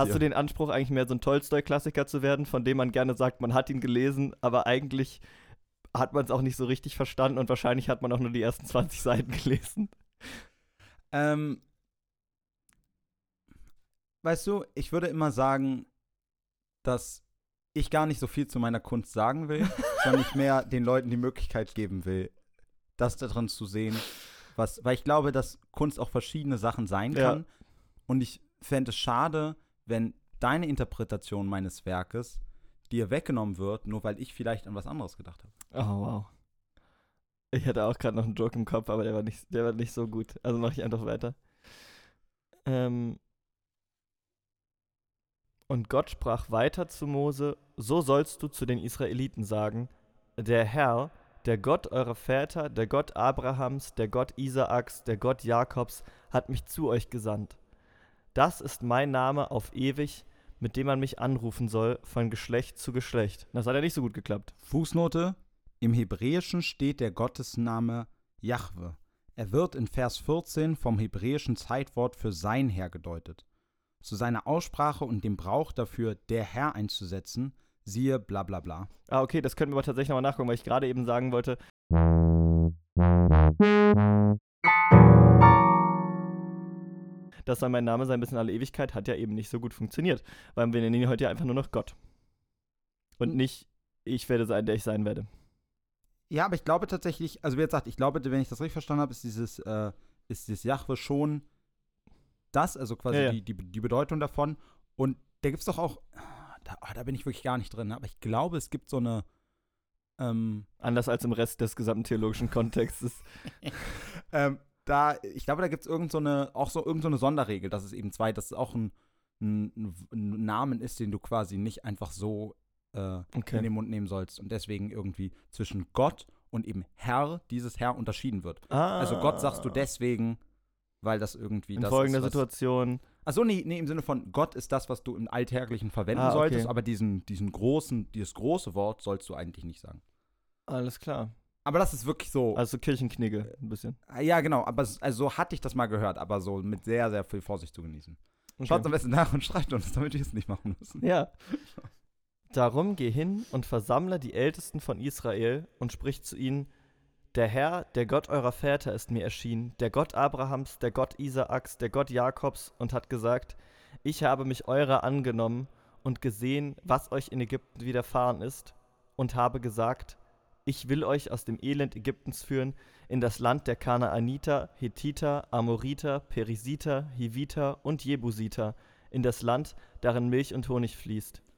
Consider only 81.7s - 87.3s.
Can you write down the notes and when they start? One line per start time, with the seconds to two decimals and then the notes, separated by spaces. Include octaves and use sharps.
81.91 E2
82.97 F2
83.28 D#2
83.60 G#3
83.94 G#2
84.64 A5 C6 D#6 F#6 B6 C#7
84.91 E2 A#2 F#3 C#4
85.41 A5 A#5 C#6 D6 F6 A6